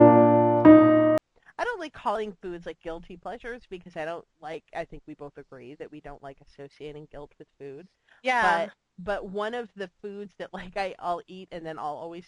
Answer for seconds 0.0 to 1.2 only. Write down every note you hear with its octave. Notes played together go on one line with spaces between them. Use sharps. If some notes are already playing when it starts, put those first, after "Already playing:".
Already playing: A#2 D4
D#4